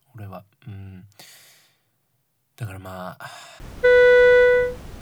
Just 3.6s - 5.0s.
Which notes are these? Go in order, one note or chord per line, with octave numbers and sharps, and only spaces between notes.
B4